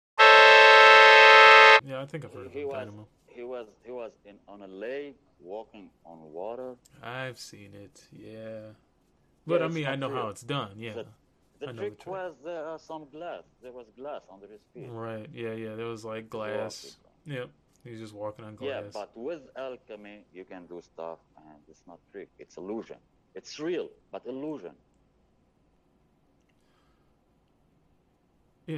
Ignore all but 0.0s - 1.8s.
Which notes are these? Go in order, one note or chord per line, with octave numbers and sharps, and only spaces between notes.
A4 C5 C#5 D#5 E5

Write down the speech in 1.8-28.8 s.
yeah. I think I've heard of He him, was Dynamo. he was he was in on a lake walking on water. I've seen it. Yeah. But I mean, I know how it's done. Yeah. The, the trick the trick. was there are some glass. There was glass under his feet. Right. Yeah, yeah. There was like glass. Yep. He's just walking on glass. Yeah, but with alchemy, you can do stuff, and it's not trick. It's illusion. It's real, but illusion. Yeah,